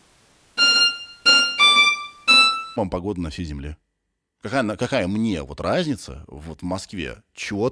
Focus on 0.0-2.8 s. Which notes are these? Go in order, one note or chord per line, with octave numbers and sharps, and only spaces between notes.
F6
F6
D6
E6